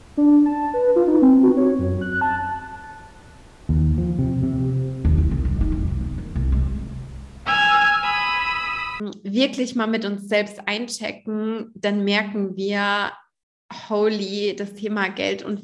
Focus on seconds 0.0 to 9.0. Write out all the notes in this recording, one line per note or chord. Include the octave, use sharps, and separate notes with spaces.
D4
A5
B4
F4
D#4
C4
F#4
C#5
F#2
F#6
A5
D#2
F3
C3
C3
D#2
E4
C2
G2
D#4
F2
C2
B3
D#3
C2
G#3
G#5 E6 F6 G#6
B5 D#6 E6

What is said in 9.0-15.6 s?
wirklich mal mit uns selbst einchecken, dann merken wir, holy, das Thema Geld und